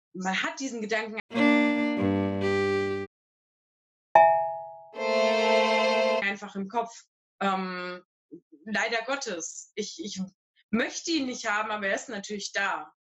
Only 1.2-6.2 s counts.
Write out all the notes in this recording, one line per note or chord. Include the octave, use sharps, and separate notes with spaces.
A#3 D4
G2
G4
E5 G#5 A#5
A3 A#3 C5